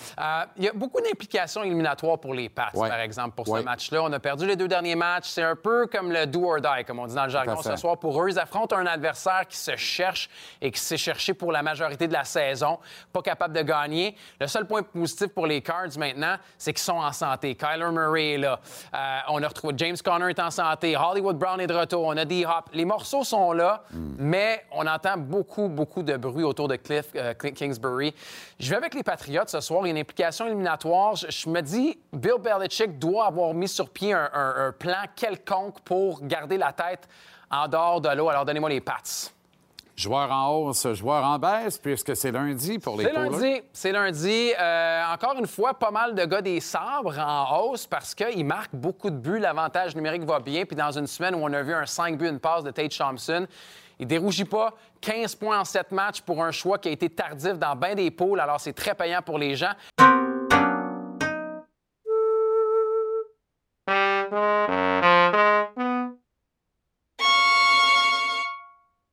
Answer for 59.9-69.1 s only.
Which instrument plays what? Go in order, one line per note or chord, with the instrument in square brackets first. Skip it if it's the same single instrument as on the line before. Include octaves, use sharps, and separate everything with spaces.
[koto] B3 C4 F#4 G4 A#4
F#3 A#3 B3 C#4 D4 F#4
D#4
[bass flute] A4
[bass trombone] G3
G#3
F#2
F3
G#3
B3
[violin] F5 C#6